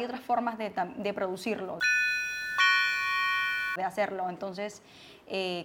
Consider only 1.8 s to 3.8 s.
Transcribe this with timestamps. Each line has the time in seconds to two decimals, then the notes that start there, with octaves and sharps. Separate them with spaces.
1.81 F#6 A6 D#7
2.58 C#6 F#6 A#6 D7 G7